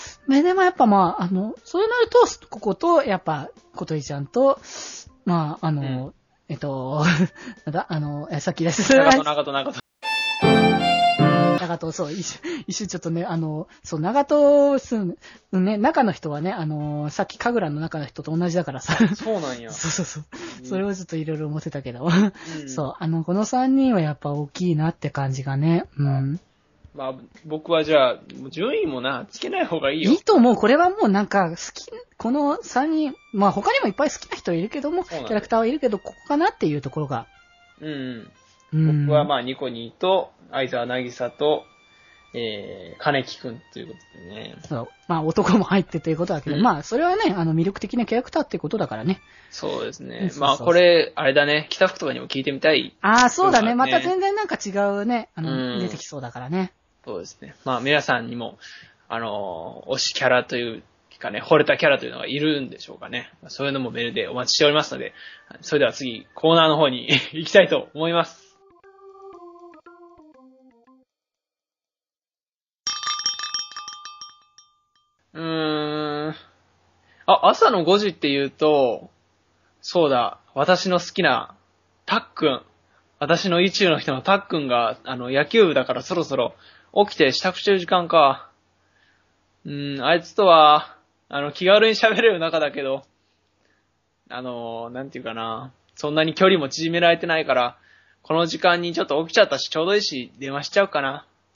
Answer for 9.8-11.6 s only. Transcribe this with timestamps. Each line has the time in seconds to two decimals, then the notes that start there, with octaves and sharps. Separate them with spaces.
10.04 A5
10.42 F2 D3 A3 C4 G5
10.80 F5
11.19 D3 F3 D4 C5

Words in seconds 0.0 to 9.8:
まあでもやっぱまあ、あの、そうなると、ここと、やっぱ、こといちゃんと、まあ、あの、えっと、なんだ、あの、えさっきです。長戸、長戸、長戸。